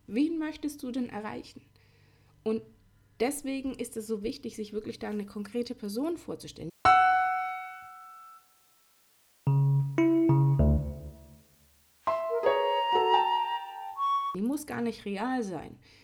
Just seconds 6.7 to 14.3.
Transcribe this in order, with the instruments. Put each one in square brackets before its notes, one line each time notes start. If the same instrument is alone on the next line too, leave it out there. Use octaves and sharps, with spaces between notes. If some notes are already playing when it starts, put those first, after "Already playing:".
[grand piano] F#5 E6
[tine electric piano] C#3
E4
C#3
D2
[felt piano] E5 C6
[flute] A#4
[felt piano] G#4 B4 C#5 [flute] A#5
[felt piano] F#4 A4
G5 A5
[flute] C#6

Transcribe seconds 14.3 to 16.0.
Die muss gar nicht real sein.